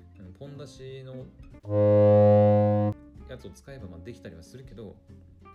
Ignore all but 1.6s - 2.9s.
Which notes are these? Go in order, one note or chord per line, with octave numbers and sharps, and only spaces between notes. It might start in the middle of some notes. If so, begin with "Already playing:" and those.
G#2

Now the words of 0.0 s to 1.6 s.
ポン出しの